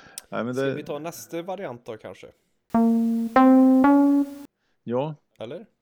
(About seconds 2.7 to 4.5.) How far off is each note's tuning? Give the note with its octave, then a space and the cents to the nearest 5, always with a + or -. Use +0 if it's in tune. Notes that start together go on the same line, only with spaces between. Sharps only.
A#3 -30
C4 -5
C#4 +35